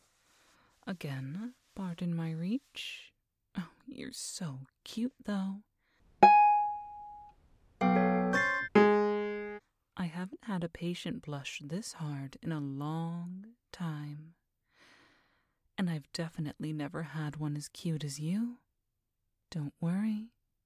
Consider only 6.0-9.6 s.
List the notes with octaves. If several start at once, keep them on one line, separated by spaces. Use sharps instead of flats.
G#5
B1 F5 G5
A4 C#5 G5
C#4 C5 G6 A6 C7
G#3